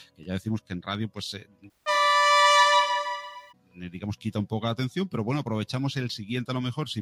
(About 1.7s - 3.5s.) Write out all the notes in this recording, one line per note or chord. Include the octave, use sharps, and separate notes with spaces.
D5 B5